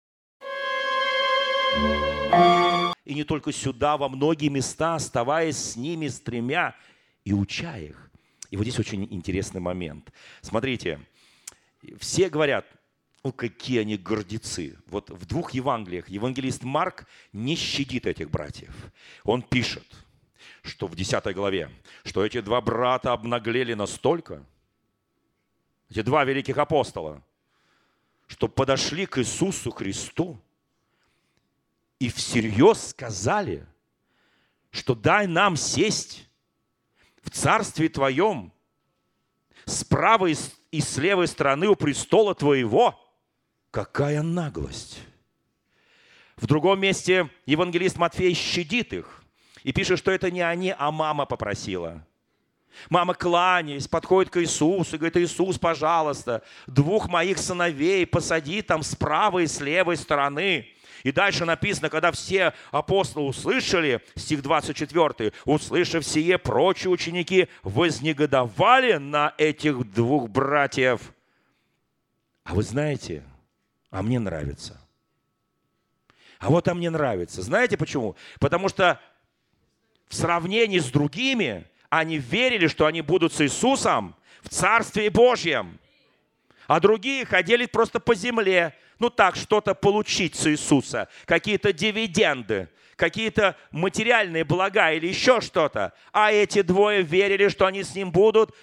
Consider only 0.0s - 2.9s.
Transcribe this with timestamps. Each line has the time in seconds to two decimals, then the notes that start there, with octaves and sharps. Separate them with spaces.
0.47 C5 C#5 C6
1.74 D2
2.33 F3 F5 C#6 D6